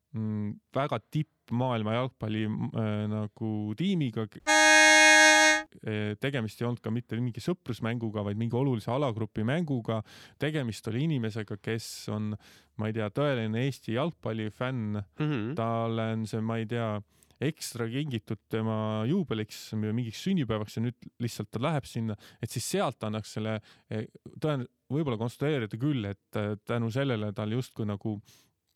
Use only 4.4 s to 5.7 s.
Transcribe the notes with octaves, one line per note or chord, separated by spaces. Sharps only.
D#4 G#5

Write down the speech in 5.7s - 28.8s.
Äh, tegemist ei olnud ka mitte mingi sõprusmänguga, vaid mingi olulise alagrupi mänguga. tegemist oli inimesega, kes on, ma ei tea, tõeline Eesti jalgpallifänn mm. -hmm. talle on see, ma ei tea ekstra kingitud tema juubeliks, mingiks sünnipäevaks ja nüüd lihtsalt ta läheb sinna, et siis sealt annaks selle äh, tõen-, võib-olla konstrueerida küll, et tänu sellele tal justkui nagu